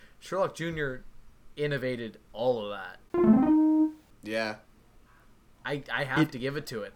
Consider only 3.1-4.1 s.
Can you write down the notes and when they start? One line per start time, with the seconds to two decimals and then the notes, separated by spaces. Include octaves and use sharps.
3.14 F4
3.24 A3
3.33 C4
3.43 D#4